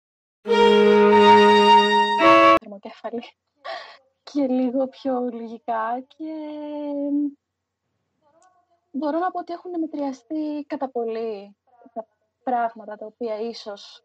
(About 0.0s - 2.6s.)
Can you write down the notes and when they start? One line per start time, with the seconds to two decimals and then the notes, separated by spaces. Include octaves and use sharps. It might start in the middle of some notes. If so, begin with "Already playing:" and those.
0.50 G#3 A#4
1.11 A#5
2.19 E4 C#5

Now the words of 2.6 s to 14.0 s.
θερμοκέφαλη και λίγο πιο λογικά και μπορώ να πω ότι έχουν μετριαστεί κατά πολύ τα πράγματα τα οποία ίσως